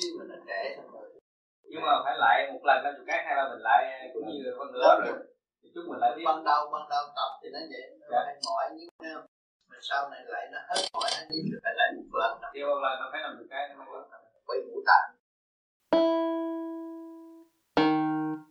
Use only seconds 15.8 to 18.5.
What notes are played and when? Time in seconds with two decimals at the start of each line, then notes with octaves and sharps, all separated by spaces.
15.93 E4
17.77 D#3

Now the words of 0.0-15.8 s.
mà nó trẻ xong rồi. Nhưng mà phải lại một lần năm chục cái hay là mình lại cũng như con ngựa rồi? thì chúng mình lại tiếp ban đầu ban đầu tập thì nó vậy. Nó dạ. mỏi nhưng mà sau này lại nó hết mỏi nó đi rồi phải lại một lần. Kêu một lần nó phải năm chục cái nó mới có quay ngũ tạng